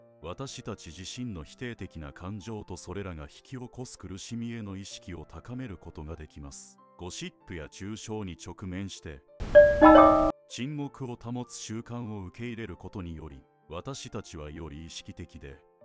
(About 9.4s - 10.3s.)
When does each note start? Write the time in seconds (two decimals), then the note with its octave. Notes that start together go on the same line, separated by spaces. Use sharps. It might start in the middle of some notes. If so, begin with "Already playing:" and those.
9.55 D5
9.82 D#4 D#5 G5 B5 E6
9.95 C#5 E5 G5 D6 D#6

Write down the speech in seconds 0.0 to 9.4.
私たち自身の否定的な感情とそれらが引き起こす苦しみへの意識を高めることができます。ゴシップや中傷に直面して